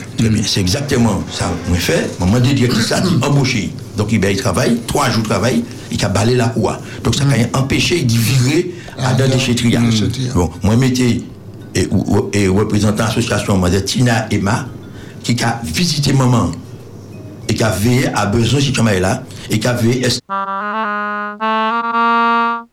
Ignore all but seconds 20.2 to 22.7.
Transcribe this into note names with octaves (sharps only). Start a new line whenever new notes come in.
G3
G3
G#3
A3
G#3
A3
A#3
A#3
A#3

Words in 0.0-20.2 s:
Très bien. C'est exactement ça. On fait. Maman dit que ça, dit embauché. Donc, il, ben, il travaille, trois jours de travail, il a balé la cour. Donc, ça a empêché de virer Ah, à dans dans- déchetteries. Bon, moi, métier et, ou- et représentant Tina Emma, qui a visité maman et qui a veillé à besoin si tu là, et qui a veillé à ce